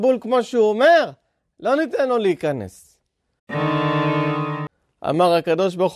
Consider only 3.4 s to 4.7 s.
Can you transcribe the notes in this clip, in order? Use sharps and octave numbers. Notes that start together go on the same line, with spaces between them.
D3 D#3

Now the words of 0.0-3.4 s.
מבול כמו שהוא אומר, לא ניתן לו להיכנס.